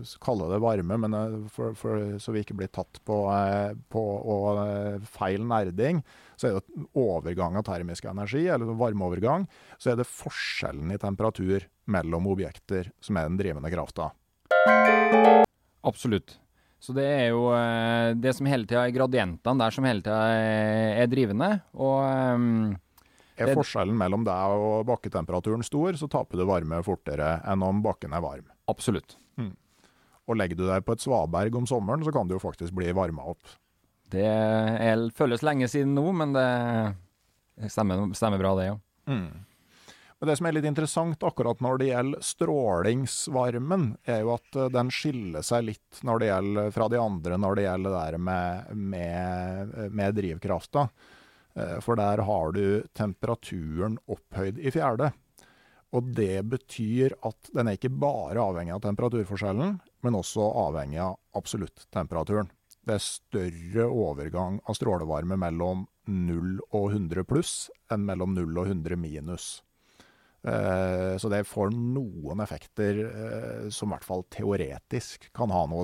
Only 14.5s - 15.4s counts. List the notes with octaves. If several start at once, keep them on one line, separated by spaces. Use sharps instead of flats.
C5 D#5 F5 F6
A3 F#5 C6 G6 B6 C#7
G#4 A4 F5 A6 D7
A3 A4 C#5 G5 G#5
G#4 A#4 D5 F5 F#5 A5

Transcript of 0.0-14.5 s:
kalle det varme, men eh, for, for, så vi ikke blir tatt på, eh, på og, feil nerding, så er det overgang av termisk energi, eller varmeovergang, så er det forskjellen i temperatur mellom objekter som er den drivende krafta.